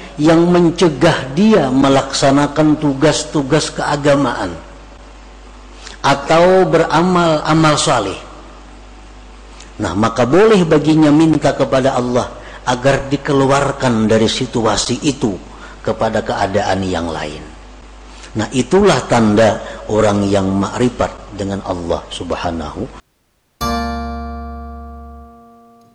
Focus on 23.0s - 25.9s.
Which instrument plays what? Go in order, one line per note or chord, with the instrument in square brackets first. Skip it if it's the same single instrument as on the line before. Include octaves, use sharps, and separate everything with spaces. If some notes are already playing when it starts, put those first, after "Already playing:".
[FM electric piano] C#2 [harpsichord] A#2 D5 A5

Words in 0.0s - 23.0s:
yang mencegah dia melaksanakan tugas-tugas keagamaan atau beramal amal saleh. Nah, maka boleh baginya minta kepada Allah agar dikeluarkan dari situasi itu kepada keadaan yang lain. Nah, itulah tanda orang yang makrifat dengan Allah Subhanahu